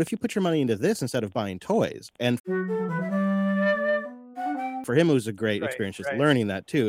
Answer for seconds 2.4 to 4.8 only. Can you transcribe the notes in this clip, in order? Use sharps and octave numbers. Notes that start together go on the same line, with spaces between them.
F#3 F#4
A4
F#3
E3 B4
F#3 E5
G3 D5
A3
B3
C4 F#5
D4
C4 G5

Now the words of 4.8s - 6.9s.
for him it was a great Right, experience just right. learning that too